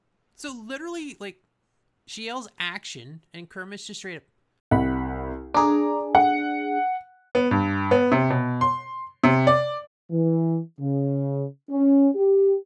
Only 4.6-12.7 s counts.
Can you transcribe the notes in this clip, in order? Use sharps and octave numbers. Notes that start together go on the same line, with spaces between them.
C2 F#5 B5
D4 G#4 A#5 D6
F#5
B3
G2
B3
C3
B2
C6
C3
D5
E3
C#3
C#4
G4